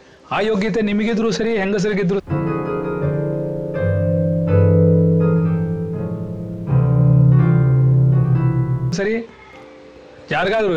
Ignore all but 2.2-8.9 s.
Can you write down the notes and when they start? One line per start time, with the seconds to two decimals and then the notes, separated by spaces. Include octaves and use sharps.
2.27 F2 D3 F3 G#3 E4 F#4
2.46 F#4 G#4
2.65 G#4 A#4
2.83 G#4 A#4
3.01 F2 D3 F3 G#3 C5 D5
3.74 G2 E3 G#3 C5 D5
4.47 G2 E3 G#3 A4 B4
5.20 A2 F3 G#3 G#4 A#4
5.36 G#4
5.44 G4 A4
5.93 A2 F3 G#3
6.66 D2 C3 E3 G3
7.32 F#4
7.38 D2 C3 E3 G3 F4 G4
8.12 C2 B2 G#3 F#4
8.24 G4
8.35 E4 F#4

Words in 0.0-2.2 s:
ಆ ಯೋಗ್ಯತೆ ನಿಮಗಿದ್ರು ಸರಿ, ಹೆಂಗಸರಿಗಿದ್ರು